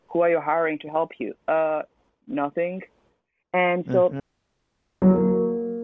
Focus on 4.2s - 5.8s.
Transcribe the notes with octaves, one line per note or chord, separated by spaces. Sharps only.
F#3
A#3